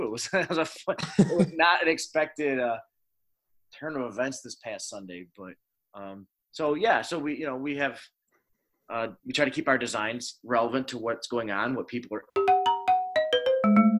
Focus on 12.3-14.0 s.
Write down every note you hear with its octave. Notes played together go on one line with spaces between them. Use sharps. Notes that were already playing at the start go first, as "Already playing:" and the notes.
G4
F#5
A#5
F#5
D#5
B4
C5
G#3
A3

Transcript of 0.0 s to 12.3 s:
It was, it was, a fun, it was not an expected uh, turn of events this past Sunday, but um, so yeah, so we you know we have uh, we try to keep our designs relevant to what's going on, what people are